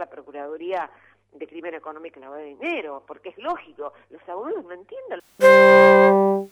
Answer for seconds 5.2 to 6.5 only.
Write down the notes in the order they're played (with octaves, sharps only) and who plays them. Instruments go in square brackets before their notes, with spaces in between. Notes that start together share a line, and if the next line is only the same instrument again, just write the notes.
[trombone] G3 [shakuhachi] C5